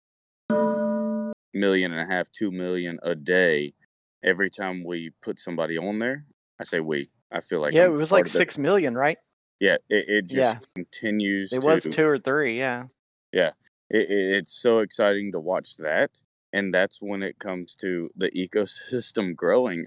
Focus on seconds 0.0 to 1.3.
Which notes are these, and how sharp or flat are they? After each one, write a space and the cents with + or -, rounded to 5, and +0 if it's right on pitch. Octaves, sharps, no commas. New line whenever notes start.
A3 -5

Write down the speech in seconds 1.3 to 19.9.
million and a half, two million a day every time we put somebody on there. I say we. I feel like yeah, I'm it was like six million, right? Yeah, it, it just Yeah. continues. It to, was two or three. Yeah. yeah, it, it, it's so exciting to watch that. And that's when it comes to the ecosystem growing.